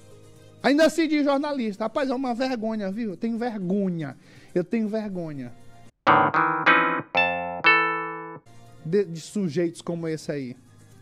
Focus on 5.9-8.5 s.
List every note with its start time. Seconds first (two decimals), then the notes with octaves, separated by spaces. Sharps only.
6.07 E2 A2 D3 D#3
6.34 D#3 E3
6.66 E3 F3 C4 C#4 D#4 B4
7.15 F2 A5
7.64 E3 A4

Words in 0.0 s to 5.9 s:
Ainda se diz jornalista. Rapaz, é uma vergonha, viu? Eu tenho vergonha. Eu tenho vergonha